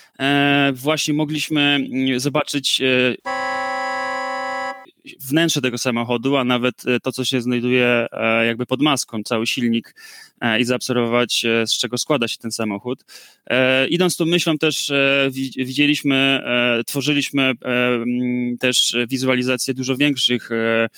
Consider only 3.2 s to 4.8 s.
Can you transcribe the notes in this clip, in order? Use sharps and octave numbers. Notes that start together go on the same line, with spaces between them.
C4 C#5 B5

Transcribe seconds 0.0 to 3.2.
e, właśnie mogliśmy mm, zobaczyć e,